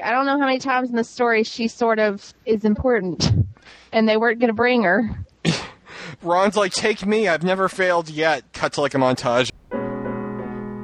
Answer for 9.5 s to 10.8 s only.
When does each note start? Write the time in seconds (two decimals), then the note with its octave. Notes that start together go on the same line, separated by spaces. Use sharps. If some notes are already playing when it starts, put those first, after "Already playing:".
9.71 B2 G#3 C#4 B4
10.05 B2 G#3 C#4 B4
10.39 B2 G#3 B3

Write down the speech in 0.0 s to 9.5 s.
I don't know how many times in the story she sort of is important, and they weren't going to bring her. Ron's like, take me. I've never failed yet. Cut to like a montage